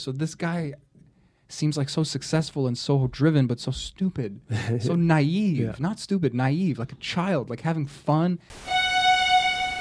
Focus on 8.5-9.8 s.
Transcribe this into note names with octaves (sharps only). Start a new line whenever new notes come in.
F#5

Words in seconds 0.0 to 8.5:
So this guy seems like so successful and so driven, but so stupid, so naive. Yeah. Not stupid, naive, like a child, like having fun.